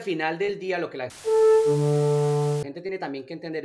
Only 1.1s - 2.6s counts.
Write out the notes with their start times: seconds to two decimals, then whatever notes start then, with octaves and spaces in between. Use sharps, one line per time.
1.26 A4
1.67 D3